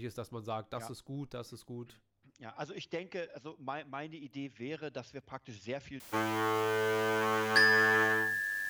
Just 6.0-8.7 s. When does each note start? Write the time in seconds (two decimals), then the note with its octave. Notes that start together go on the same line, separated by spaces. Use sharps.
6.12 A2
7.56 G#6 A6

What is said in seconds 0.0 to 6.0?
ist, dass man sagt, das Ja. ist gut, das ist gut. Ja, also ich denke, also mei meine Idee wäre, dass wir praktisch sehr viel